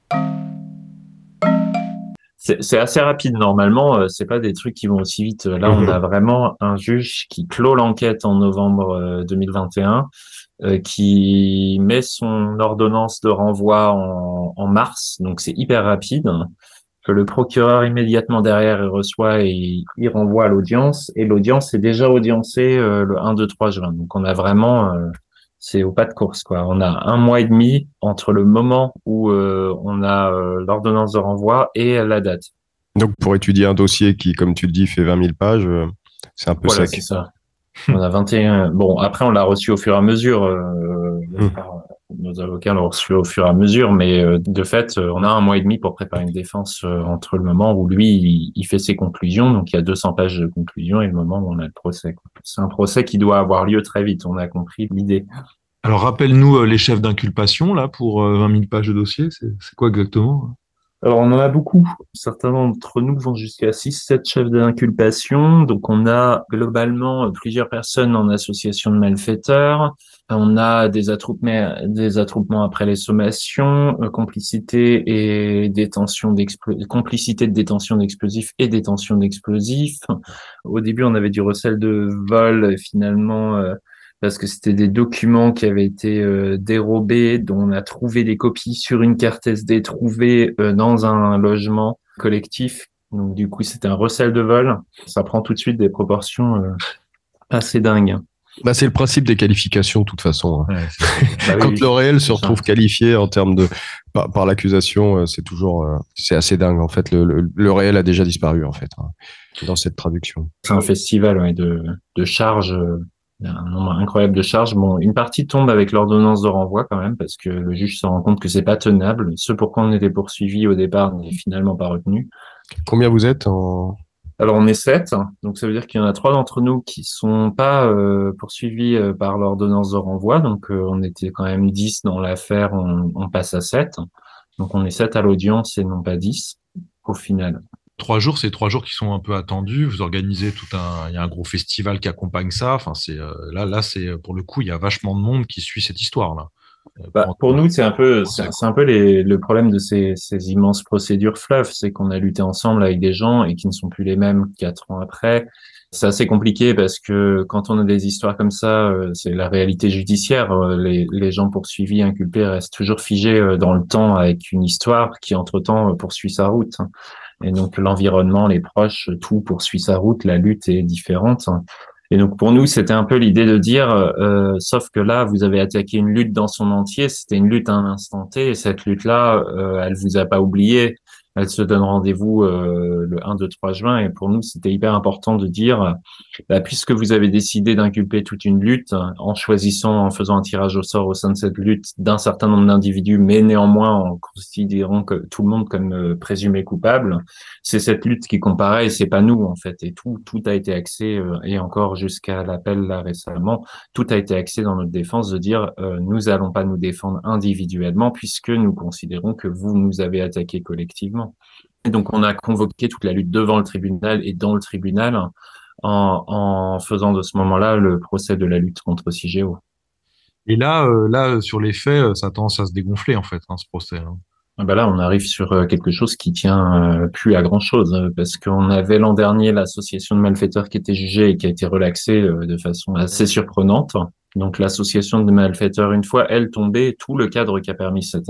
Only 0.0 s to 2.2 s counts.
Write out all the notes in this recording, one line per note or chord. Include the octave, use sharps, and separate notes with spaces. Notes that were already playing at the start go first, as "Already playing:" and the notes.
D#3 G3 C4 F5
F3 G#3 C4 D#5
F5